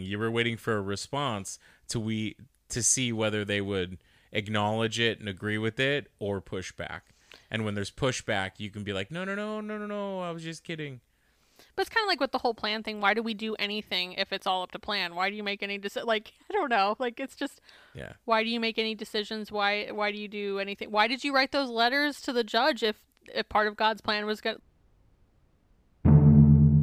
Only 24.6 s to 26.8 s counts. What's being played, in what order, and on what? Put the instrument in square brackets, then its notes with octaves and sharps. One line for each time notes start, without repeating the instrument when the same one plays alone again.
[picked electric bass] E2 D3 D#3 A3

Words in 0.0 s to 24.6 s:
You were waiting for a response to we to see whether they would acknowledge it and agree with it or push back. And when there's pushback, you can be like, "No, no, no, no, no, no. I was just kidding." But it's kind of like with the whole plan thing. Why do we do anything if it's all up to plan? Why do you make any decisions? Like, I don't know. Like, it's just, Yeah. why do you make any decisions? Why, why do you do anything? Why did you write those letters to the judge if, if part of God's plan was good?